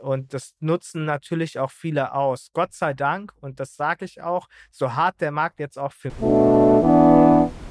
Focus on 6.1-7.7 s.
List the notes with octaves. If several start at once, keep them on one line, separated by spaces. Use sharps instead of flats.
B2 A3 D4
E3 B3 D4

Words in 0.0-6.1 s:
Und das nutzen natürlich auch viele aus. Gott sei Dank, und das sage ich auch, so hart der Markt jetzt auch für